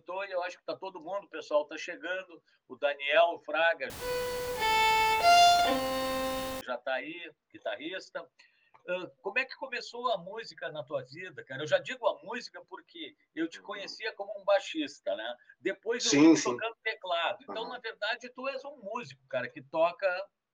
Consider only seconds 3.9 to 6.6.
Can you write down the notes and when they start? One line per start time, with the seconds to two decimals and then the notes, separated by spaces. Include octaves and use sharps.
4.00 B4
4.57 A4
5.22 F5
5.67 C4